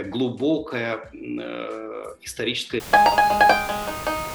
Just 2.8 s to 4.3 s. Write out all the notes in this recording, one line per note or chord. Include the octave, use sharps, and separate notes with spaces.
G#3 G#5
A#5
G#3
G#5
G#3
G#5
G#3 G5
G#3
D#4
D#4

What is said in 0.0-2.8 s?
глубокая историческая